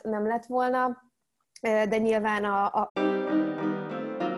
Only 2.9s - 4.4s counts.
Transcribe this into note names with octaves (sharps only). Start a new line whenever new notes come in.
G3 C4 D#4 G4
D#3 G3 B3 D#4
D#3 G3 B3
A3 C4 F4
D#3 F#3 A#3 F4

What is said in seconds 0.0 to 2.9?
nem lett volna de nyilván a,